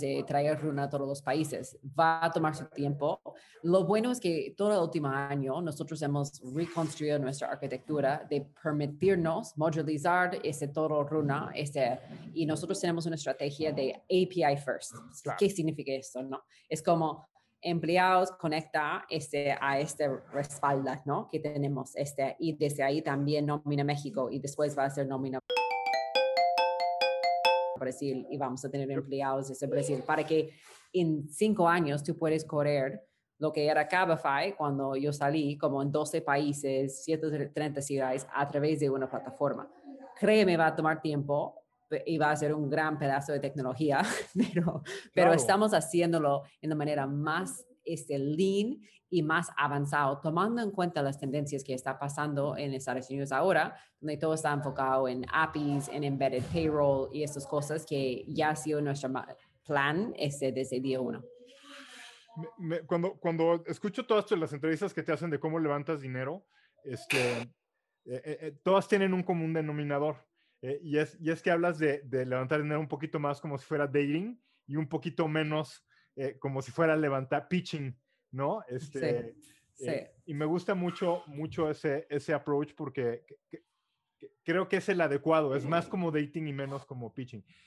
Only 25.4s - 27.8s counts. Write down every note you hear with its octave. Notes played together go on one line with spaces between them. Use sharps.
B4
A5
G5
G5
E5
C5 G#5
F5
C5 A5
F5
C5 G#5
F5
C5 A5